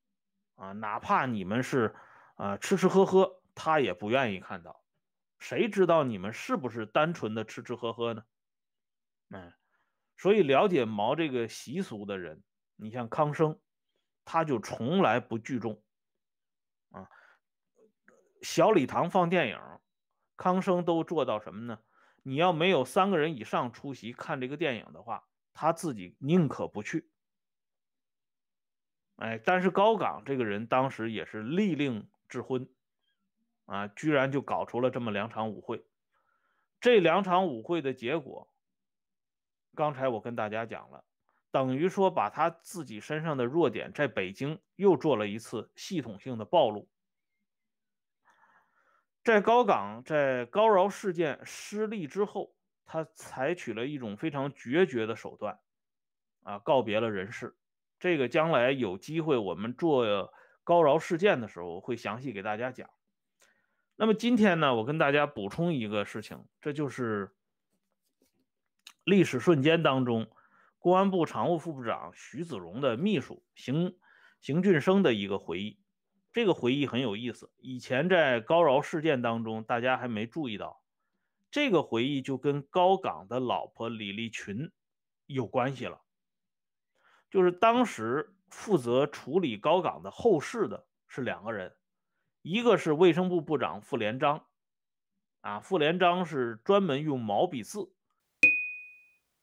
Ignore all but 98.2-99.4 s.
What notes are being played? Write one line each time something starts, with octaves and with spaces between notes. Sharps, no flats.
D#7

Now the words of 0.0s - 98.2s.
啊，哪怕你们是啊吃吃喝喝，他也不愿意看到。谁知道你们是不是单纯的吃吃喝喝呢？嗯，所以了解毛这个习俗的人，你像康生，他就从来不聚众，啊，小礼堂放电影，康生都做到什么呢？你要没有三个人以上出席看这个电影的话，他自己宁可不去。哎，但是高岗这个人当时也是利令智昏，啊，居然就搞出了这么两场舞会。这两场舞会的结果，刚才我跟大家讲了，等于说把他自己身上的弱点在北京又做了一次系统性的暴露。在高岗在高饶事件失利之后，他采取了一种非常决绝的手段，啊，告别了人世。这个将来有机会我们做高饶事件的时候会详细给大家讲。那么今天呢，我跟大家补充一个事情，这就是历史瞬间当中，公安部常务副部长徐子荣的秘书邢邢俊生的一个回忆。这个回忆很有意思，以前在高饶事件当中，大家还没注意到。这个回忆就跟高岗的老婆李立群有关系了，就是当时负责处理高岗的后事的是两个人，一个是卫生部部长傅连璋，啊，傅连璋是专门用毛笔字